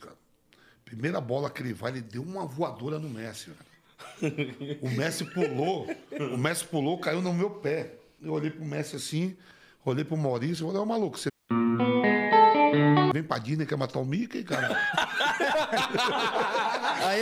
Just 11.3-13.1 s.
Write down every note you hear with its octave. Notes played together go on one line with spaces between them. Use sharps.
A#2
B3
G#3
A4
D4
D3
F#4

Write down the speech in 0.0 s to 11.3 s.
cara. Primeira bola que ele vai, ele deu uma voadora no Messi, velho. O Messi pulou, o Messi pulou, caiu no meu pé. Eu olhei pro Messi assim, olhei pro Maurício e falei, ô maluco, você